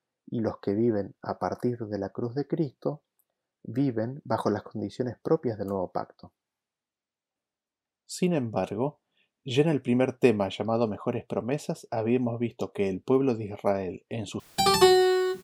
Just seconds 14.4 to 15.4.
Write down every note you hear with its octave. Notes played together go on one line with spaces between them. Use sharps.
G5
G4
A5
F#4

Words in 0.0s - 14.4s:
y los que viven a partir de la cruz de Cristo viven bajo las condiciones propias del nuevo pacto. Sin embargo, ya en el primer tema llamado Mejores promesas habíamos visto que el pueblo de Israel en su